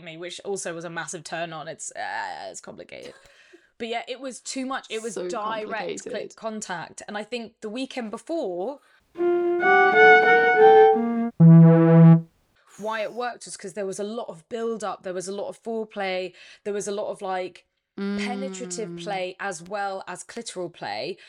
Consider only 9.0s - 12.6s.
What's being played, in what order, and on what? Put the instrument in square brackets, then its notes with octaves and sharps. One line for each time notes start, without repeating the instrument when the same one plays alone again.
[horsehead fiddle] F4
G4 F#5
A4 F#5
A#4 F#5
A4 G5
A#3
[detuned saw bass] E3